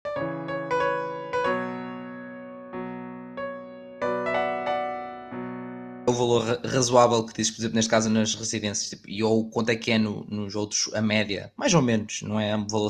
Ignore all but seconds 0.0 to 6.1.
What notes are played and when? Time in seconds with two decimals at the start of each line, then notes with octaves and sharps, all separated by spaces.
0.05 D5
0.16 C#3 E3 C#5
0.48 C#5
0.71 B4
0.80 C#5
1.33 B4
1.44 B2 F#3 C#5
2.73 B2 F#3
3.37 C#5
4.01 B2 F#3 B4 D5
4.26 E5
4.34 D5 F#5
4.66 D5 F#5
5.31 B2 F#3